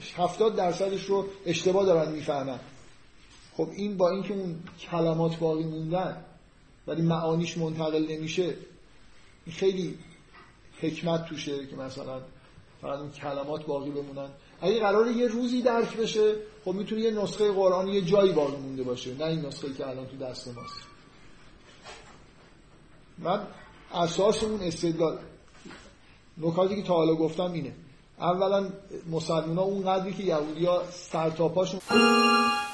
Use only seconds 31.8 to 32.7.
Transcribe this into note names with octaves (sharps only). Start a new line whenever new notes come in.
A#3 B3 G#4 G#5 D6 F6